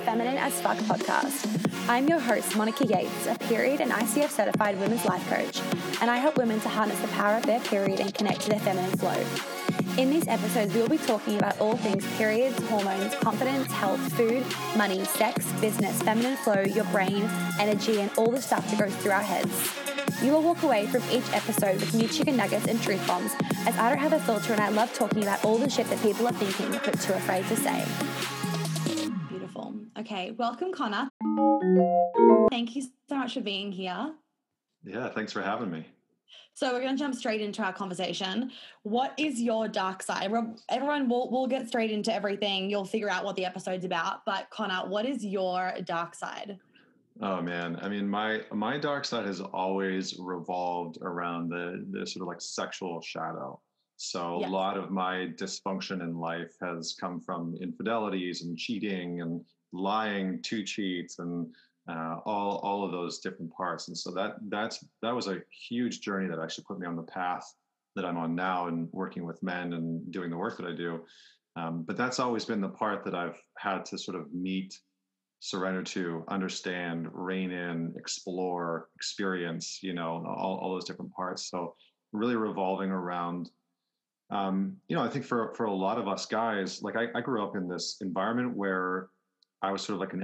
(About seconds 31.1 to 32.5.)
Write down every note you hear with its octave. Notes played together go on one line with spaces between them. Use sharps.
A3 D#4
D#4 C#5 G#5
F#3 F#4
C5 F5
A#3 F4 G4 G#4 A#4 A#5
A3 G#4 A#4 E5 C6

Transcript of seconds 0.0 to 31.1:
Feminine as Fuck podcast. I'm your host, Monica Yates, a period and ICF certified women's life coach, and I help women to harness the power of their period and connect to their feminine flow. In these episodes, we will be talking about all things periods, hormones, confidence, health, food, money, sex, business, feminine flow, your brain, energy, and all the stuff that goes through our heads. You will walk away from each episode with new chicken nuggets and truth bombs, as I don't have a filter and I love talking about all the shit that people are thinking but too afraid to say. Beautiful. Okay, welcome, Connor.